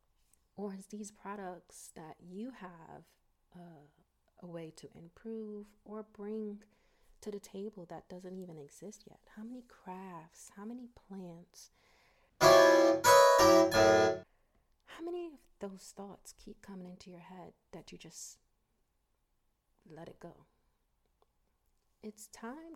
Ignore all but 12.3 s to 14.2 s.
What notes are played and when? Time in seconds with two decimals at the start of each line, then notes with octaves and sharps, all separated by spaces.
12.41 B2 F3 E4 G4 C#5 G#5
13.04 A#4 B4 C#5 D#5 E5
13.39 F#2 E4 G4 A#5
13.72 F#2 A2 G#5